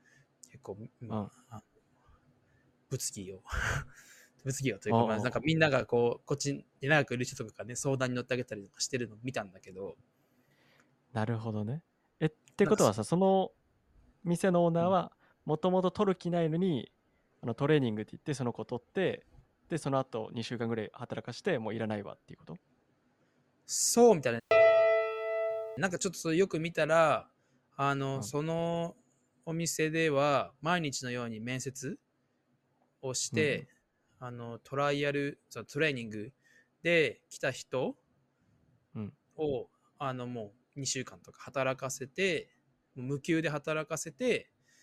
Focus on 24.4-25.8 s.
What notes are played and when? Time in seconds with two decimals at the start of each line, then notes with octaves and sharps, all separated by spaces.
24.51 A4 E5